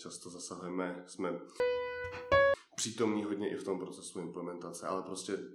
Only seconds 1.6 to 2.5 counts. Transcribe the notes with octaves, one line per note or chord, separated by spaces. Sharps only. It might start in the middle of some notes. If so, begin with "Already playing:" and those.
Already playing: B4
C#5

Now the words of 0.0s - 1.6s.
Často zasahujeme, jsme